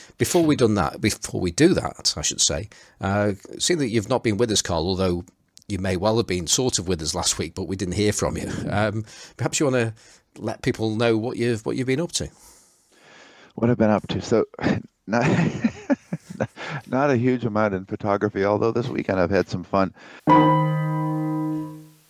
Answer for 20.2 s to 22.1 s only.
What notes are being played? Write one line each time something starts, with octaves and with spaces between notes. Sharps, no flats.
D#3 C5 B5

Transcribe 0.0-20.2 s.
before we done that, before we do that, I should say, uh, seeing that you've not been with us, Carl, although you may well have been sort of with us last week, but we didn't hear from you. Um, perhaps you want to let people know what you've what you've been up to. What I've been up to, so. Not not a huge amount in photography, although this weekend I've had some fun.